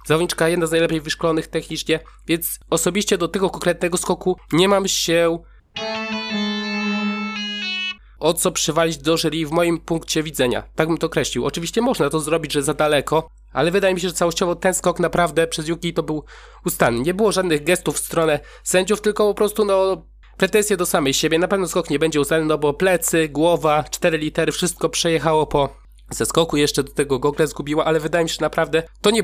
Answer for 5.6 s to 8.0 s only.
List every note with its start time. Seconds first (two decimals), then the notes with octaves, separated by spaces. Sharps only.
5.77 A3 G#4
5.95 A4
6.12 B4
6.30 G#3 A4
7.36 G#4
7.62 F#4